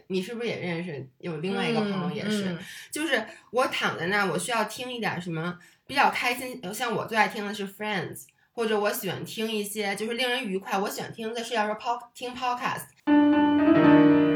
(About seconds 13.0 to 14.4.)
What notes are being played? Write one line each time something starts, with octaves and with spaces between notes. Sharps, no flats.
D4
D4
D#4
E4
D#3 D#4
D4